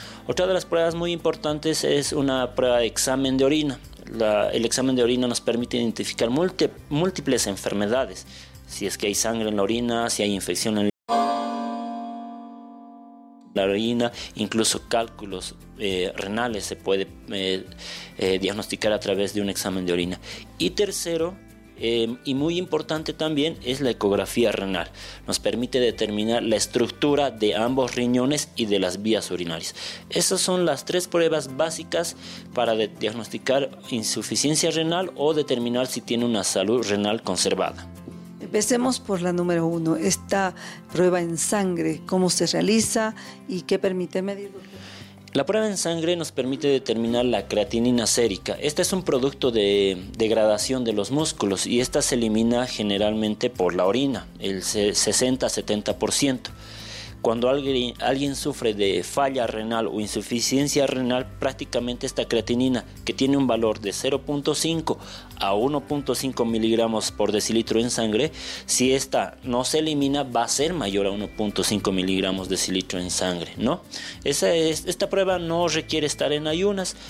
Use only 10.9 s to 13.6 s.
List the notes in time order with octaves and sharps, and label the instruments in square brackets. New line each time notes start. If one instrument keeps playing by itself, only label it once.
[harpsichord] A#3 B3 C#4 D4 G#4 C5